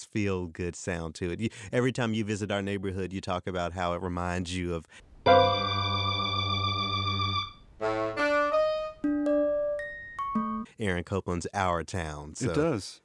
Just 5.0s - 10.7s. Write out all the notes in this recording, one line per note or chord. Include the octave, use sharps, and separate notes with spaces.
G2 B4 C5 F5 D6
A2
D4
D#5
D4
D5
A#6
C#6
A3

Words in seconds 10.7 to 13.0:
Aaron Copland's Our Town. So, it does.